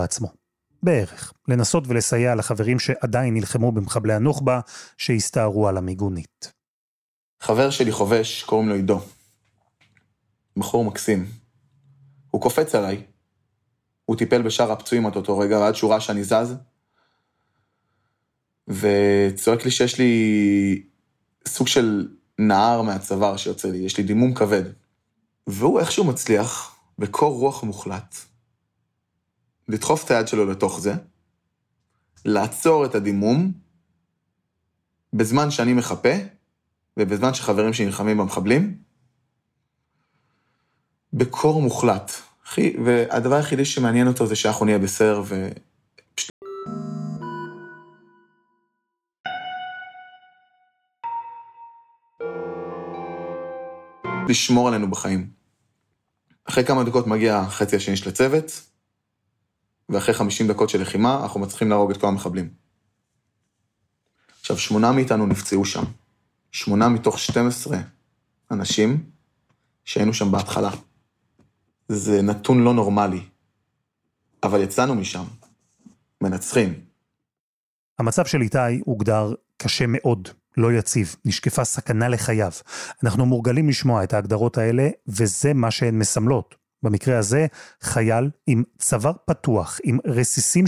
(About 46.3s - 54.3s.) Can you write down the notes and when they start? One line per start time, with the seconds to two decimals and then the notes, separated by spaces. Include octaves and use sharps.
46.42 G4 E6
46.66 D#3 G#3 A#3
47.21 F4 B5 F#6
49.26 F#5
51.04 A#5
52.20 F2 E3 A#4
52.71 F4
52.94 C5 G5
54.04 B2 F#3 A3 F4 A#4 C6